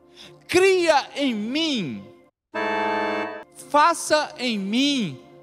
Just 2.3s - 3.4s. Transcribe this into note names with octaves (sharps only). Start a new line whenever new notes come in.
G#2 A3 D#4 E4 A5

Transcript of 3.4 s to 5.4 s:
faça em mim